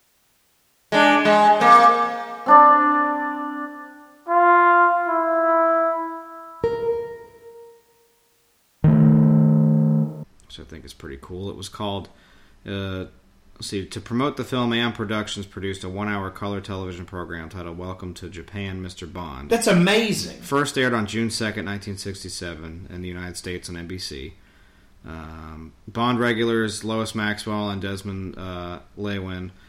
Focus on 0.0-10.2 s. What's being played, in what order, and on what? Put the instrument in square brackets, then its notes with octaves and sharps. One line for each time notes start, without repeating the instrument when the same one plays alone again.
[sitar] G#3 D4
G#3
A#3 C4
[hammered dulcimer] C4 D4 D5
[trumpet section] F4
E4
[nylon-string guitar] A#4
[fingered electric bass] D#3 A3